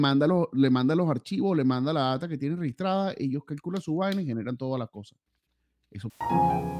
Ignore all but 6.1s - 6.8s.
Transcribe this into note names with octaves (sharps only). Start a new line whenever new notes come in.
A#5
E2 C#3 F3 G#5
G5